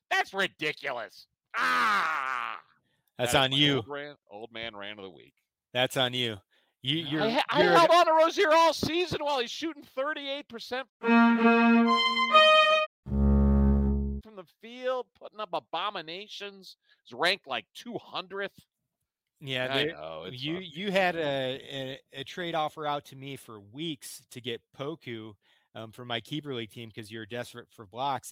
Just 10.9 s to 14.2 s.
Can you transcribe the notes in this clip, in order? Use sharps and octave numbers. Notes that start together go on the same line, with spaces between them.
A#3
A#3
C6
D#5
C#2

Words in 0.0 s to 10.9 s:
That's ridiculous. Ah. That's that on you. Old, ran, old man ran of the week. That's on you. You, you're, I, I you're, held on to Rozier all season while he's shooting 38%